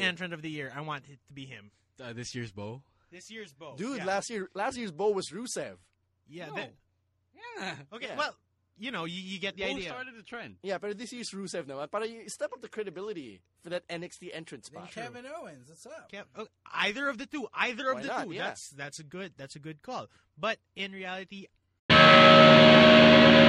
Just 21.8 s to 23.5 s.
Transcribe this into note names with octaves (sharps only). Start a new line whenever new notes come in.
D#2 F#3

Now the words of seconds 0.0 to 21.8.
entrant of the year. I want it to be him. Uh, this year's Bo. This year's Bo. Dude, yeah. last year last year's Bo was Rusev. Yeah. No. that- Yeah. okay. Yeah. Well, you know, you, you get the Bo idea. started the trend. Yeah, but this is Rusev now. But you step up the credibility for that NXT entrant Then. Kevin Owens, what's up? Can't- okay, oh, either of the two. Either Why of the not? two. Yeah. That's that's a good that's a good call. But in reality,